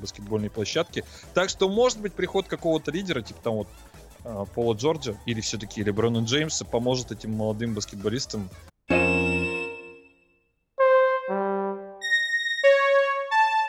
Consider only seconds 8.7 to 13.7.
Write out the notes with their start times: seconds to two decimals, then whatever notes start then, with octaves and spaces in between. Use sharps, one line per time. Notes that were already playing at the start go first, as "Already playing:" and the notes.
8.90 F2 C#4 F4 A#4 C5 D#5 E7
10.79 C5
11.29 G3
12.01 A#6
12.63 C#5
13.31 A5